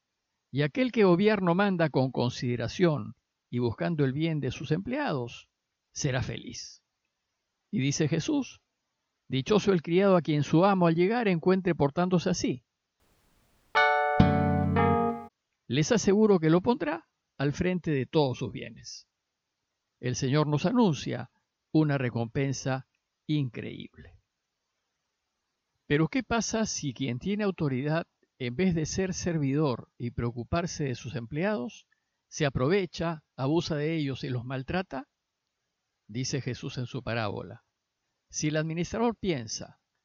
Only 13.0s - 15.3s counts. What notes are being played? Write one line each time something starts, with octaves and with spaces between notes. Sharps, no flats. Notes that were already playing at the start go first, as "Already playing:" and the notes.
A4 D5 F#5
F#2 D3 A3
A#3 G#4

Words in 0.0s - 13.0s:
Y aquel que gobierno manda con consideración y buscando el bien de sus empleados, será feliz. Y dice Jesús, Dichoso el criado a quien su amo al llegar encuentre portándose así.